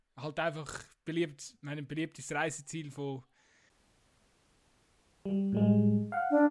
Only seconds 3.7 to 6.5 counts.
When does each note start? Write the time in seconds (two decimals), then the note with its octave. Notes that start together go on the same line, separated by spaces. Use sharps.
5.25 G3
5.52 A2 G3 G#3
6.12 F5 F#5
6.31 D4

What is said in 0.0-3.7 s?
halt einfach beliebt, mein beliebtes Reiseziel von